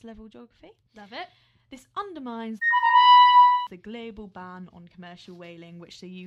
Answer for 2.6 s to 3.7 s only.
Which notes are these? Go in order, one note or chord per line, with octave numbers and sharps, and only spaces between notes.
A#6
B5
A#5
B5